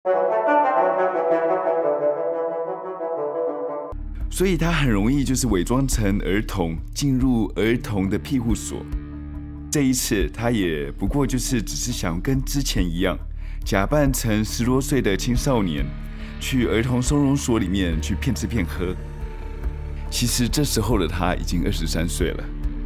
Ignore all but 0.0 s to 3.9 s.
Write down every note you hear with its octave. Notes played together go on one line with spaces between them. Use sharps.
F#3
E3
A3
D4
C4
E3
F#3
F#3
E3
E3
F#3
E3
D3
D3
E3
E3
E3
F#3
F#3
E3
D3
E3
D3
E3
D3